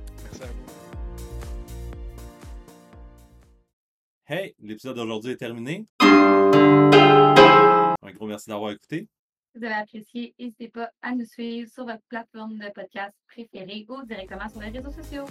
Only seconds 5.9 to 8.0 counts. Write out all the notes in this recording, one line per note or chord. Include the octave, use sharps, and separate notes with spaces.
G2 D4 C6 D#6
D3
F4 G#4 E5 F5 G5
F3 E4 G#4 C5 G#5 E6